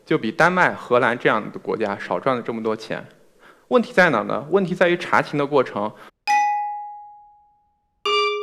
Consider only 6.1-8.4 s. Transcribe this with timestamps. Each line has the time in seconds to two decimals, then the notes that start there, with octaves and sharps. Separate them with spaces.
6.27 G#5 B6
8.05 G#4 D6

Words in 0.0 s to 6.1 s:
就比丹麦、荷兰这样的国家少赚了这么多钱，问题在哪呢？问题在于查情的过程，